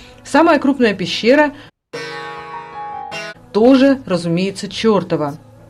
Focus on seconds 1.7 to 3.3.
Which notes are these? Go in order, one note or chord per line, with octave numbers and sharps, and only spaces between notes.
C#3 E3 A#4
G#5
G#5
C#6
A#5
G#5
G5
E3 G#3 E5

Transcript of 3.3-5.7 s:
тоже, разумеется, чертова.